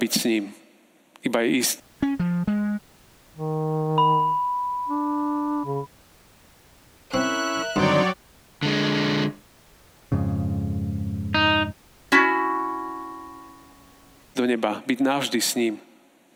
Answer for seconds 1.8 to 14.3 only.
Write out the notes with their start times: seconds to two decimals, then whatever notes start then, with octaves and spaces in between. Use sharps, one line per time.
2.02 C#4
2.19 F3
2.47 G#3
3.37 D#3
3.98 B5
4.88 D4
5.65 C#3
7.14 C4 C#4 E4 A#4 E5 F#6
7.76 G2 D3 D#3 F#3 C4 C#5 D5 G5
8.63 D3 G#3
10.12 F2 G#2 C#3
11.34 D#4
12.12 C#4 E4 F#4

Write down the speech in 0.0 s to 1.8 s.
byť s ním. Iba ísť